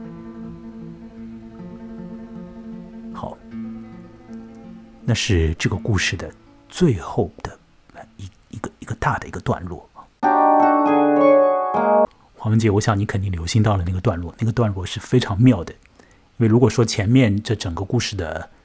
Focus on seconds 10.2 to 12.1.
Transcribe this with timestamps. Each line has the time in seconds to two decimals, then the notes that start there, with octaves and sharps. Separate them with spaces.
10.23 D4 D#4 F#4 G4
10.60 F#4 A4
10.86 D3 G#4 G#5
11.16 C#5 C#6
11.74 G#3 A#3